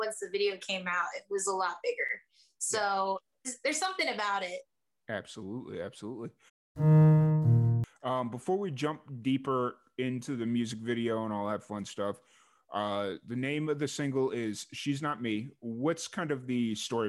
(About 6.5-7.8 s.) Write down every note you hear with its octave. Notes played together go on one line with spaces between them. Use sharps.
D#3
A#2